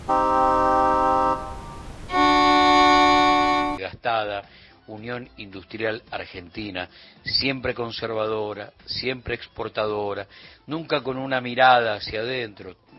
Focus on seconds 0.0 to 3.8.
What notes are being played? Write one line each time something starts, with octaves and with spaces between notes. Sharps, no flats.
C4 D#4 G4
D4 F#4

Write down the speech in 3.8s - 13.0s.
gastada Unión Industrial Argentina, siempre conservadora, siempre exportadora, nunca con una mirada hacia adentro,